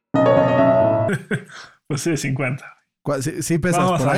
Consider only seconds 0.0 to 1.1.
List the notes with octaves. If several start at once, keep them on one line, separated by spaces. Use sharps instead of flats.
B1 D#5
C#5
B1 D#5
D#5
B1 E5
A2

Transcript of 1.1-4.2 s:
pues sí, 50. ¿Sí, sí pesas Vamos por a ahí?